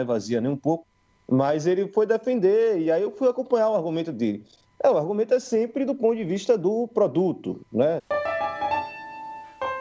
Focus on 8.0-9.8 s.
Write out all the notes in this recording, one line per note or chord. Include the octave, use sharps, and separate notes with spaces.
D5
E5
G#5
G#5
A5
C5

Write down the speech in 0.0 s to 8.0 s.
vazia nem um pouco. Mas ele foi defender, e aí eu fui acompanhar o argumento dele. É, o argumento é sempre do ponto de vista do produto, né?